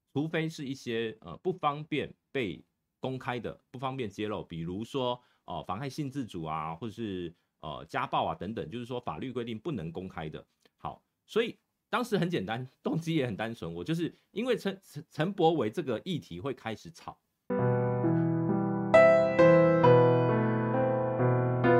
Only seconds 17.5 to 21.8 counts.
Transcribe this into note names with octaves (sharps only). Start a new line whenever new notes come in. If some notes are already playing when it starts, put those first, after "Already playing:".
Already playing: G3 B3
B2
E3
G3
C4 E5
E3 C5
B2 B4
A3
C4
B2
B3 F4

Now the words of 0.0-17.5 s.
除非是一些呃不方便被公开的、不方便揭露，比如说哦、呃、妨害性自主啊，或是呃家暴啊等等，就是说法律规定不能公开的。好，所以当时很简单，动机也很单纯，我就是因为陈陈陈柏惟这个议题会开始炒，